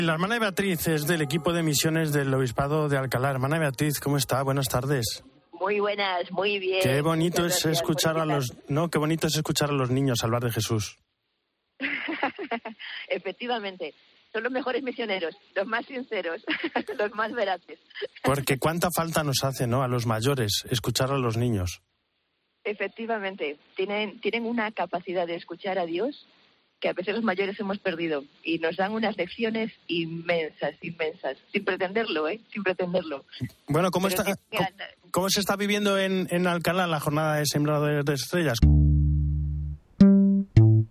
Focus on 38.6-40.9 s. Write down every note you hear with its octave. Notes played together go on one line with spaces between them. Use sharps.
D2
G3
A2